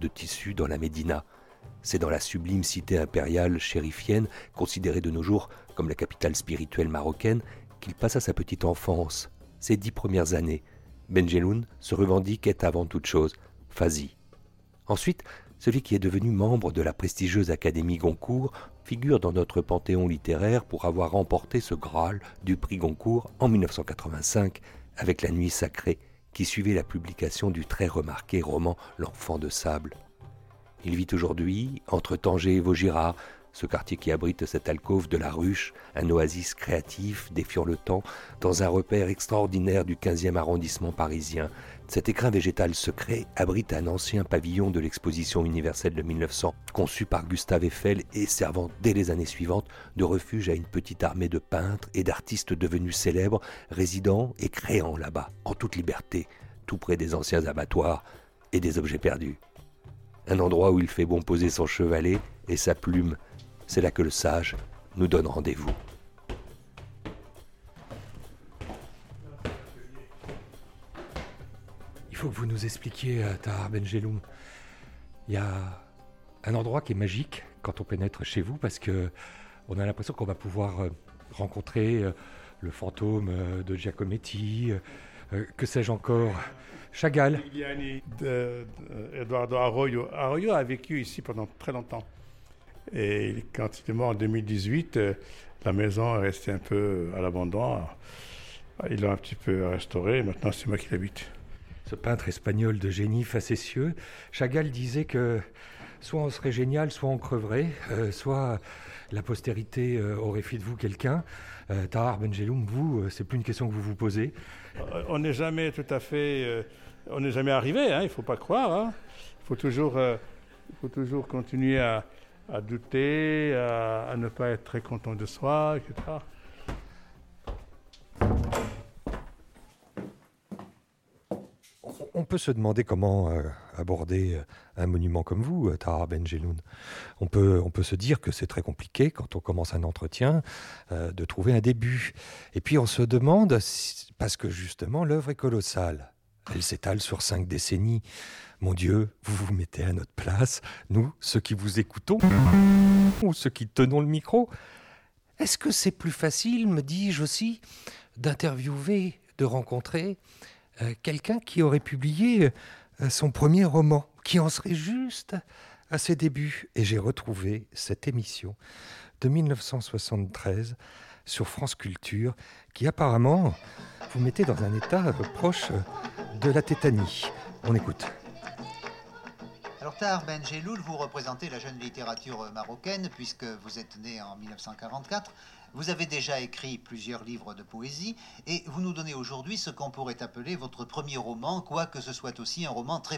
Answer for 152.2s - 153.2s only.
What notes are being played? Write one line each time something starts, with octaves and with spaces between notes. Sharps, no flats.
F#3
G2
C3
F2
G3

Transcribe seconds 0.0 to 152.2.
de tissu dans la Médina. C'est dans la sublime cité impériale chérifienne, considérée de nos jours comme la capitale spirituelle marocaine, qu'il passa sa petite enfance, ses dix premières années. Benjeloun se revendique être avant toute chose Fazi. Ensuite, celui qui est devenu membre de la prestigieuse Académie Goncourt figure dans notre panthéon littéraire pour avoir remporté ce Graal du prix Goncourt en 1985 avec La Nuit Sacrée, qui suivait la publication du très remarqué roman L'Enfant de Sable. Il vit aujourd'hui entre Tanger et Vaugirard, ce quartier qui abrite cette alcôve de la ruche, un oasis créatif défiant le temps, dans un repère extraordinaire du 15e arrondissement parisien. Cet écrin végétal secret abrite un ancien pavillon de l'exposition universelle de 1900, conçu par Gustave Eiffel et servant dès les années suivantes de refuge à une petite armée de peintres et d'artistes devenus célèbres, résidant et créant là-bas, en toute liberté, tout près des anciens abattoirs et des objets perdus. Un endroit où il fait bon poser son chevalet et sa plume c'est là que le sage nous donne rendez-vous. Il faut que vous nous expliquiez, euh, Tahar Benjeloum. Il y a un endroit qui est magique quand on pénètre chez vous parce que on a l'impression qu'on va pouvoir euh, rencontrer euh, le fantôme de Giacometti, que sais-je encore, Chagall. Eduardo Arroyo. Arroyo a vécu ici pendant très longtemps. Et quand il est mort en 2018, euh, la maison est restée un peu à l'abandon. Ils l'ont un petit peu restaurée, maintenant c'est moi qui l'habite. Ce peintre espagnol de génie facétieux, Chagall disait que soit on serait génial, soit on creverait, euh, soit la postérité euh, aurait fait de vous quelqu'un. Tahar Benjeloum, vous, c'est plus une question que vous vous posez. On n'est jamais tout à fait, on n'est jamais arrivé, hein, il faut pas croire. Hein. Il faut toujours, il faut toujours continuer à, à douter, à, ne pas être très content de soi, etc. On peut se demander comment euh, aborder euh, un monument comme vous, euh, Tahar Benjeloun. On peut, on peut se dire que c'est très compliqué quand on commence un entretien de trouver un début. Et puis on se demande, parce que justement l'œuvre est colossale, elle s'étale sur cinq décennies. Mon Dieu, vous vous mettez à notre place, nous, ceux qui vous écoutons